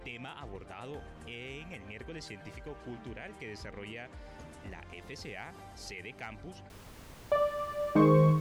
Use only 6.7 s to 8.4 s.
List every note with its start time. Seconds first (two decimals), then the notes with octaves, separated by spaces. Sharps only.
7.32 D5
7.95 D#3 G#3 C5 C#6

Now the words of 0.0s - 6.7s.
tema abordado en el miércoles científico cultural que desarrolla la FCA sede campus